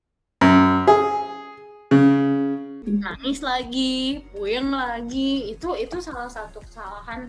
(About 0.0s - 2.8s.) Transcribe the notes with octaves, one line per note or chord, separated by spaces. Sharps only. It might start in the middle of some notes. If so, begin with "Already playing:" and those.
F#2
G#4
C#3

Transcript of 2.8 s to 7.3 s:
nangis lagi puyeng lagi. Itu itu salah satu kesalahan